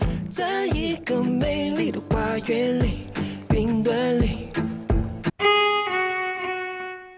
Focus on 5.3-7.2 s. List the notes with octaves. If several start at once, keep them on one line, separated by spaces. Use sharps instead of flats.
G#4
F#4
F#4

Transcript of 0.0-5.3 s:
在一个美丽的花园里，云端里